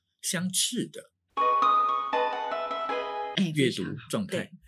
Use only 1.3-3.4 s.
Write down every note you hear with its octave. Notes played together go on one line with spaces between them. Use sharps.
G#4 B4 D#5 C#6
D#6
C#6
G#4 B4 D#5 A5
F#5
E5
E5
G#4 B4 D#5 G#5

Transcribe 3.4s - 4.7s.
阅读状态，